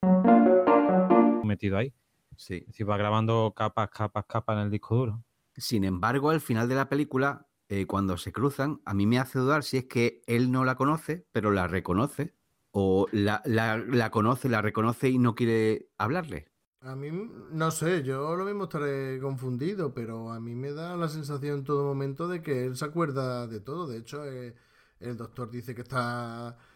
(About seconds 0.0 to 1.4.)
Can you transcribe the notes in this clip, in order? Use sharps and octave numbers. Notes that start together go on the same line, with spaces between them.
F#3
A#3 D4 F4
F#3
A#3 D4 F4
F#3
A#3 D4 F4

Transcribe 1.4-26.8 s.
metido ahí. Sí. Es decir, va grabando capas, capas, capas en el disco duro. Sin embargo, al final de la película, eh, cuando se cruzan, a mí me hace dudar si es que él no la conoce, pero la reconoce, o la, la- conoce, la reconoce y no quiere hablarle. A mí, no sé, yo lo mismo estaré confundido, pero a mí me da la sensación en todo momento de que él se acuerda de todo. De hecho, eh, el doctor dice que está,